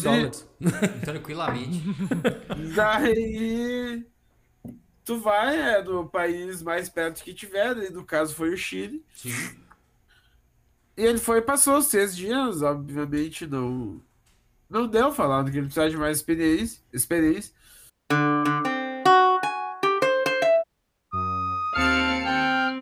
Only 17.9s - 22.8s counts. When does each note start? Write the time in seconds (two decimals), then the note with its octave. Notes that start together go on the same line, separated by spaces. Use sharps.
18.10 D3
18.45 D3
18.65 C4
19.05 F#4
19.43 G#5
19.83 G4
20.02 C5
20.26 C5
20.42 E5
21.13 F#2 D#6
21.75 D#2 C4 F5 A5 F6 C#7
22.26 C4 G5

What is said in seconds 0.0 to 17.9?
dólares. Tranquilamente. Daí. Tu vai, é do país mais perto que tiver, e no caso foi o Chile. Sim. E ele foi e passou os seis dias, obviamente não. Não deu falando que ele precisava de mais experiência, experiência.